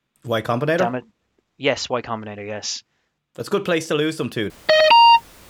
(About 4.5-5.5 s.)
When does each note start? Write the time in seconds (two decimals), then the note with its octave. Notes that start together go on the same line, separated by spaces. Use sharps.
4.70 D#5
4.80 D#5
4.91 A#5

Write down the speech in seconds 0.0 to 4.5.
Y Combinator? Damn it. Yes, Y Combinator, yes. That's a good place to lose them to.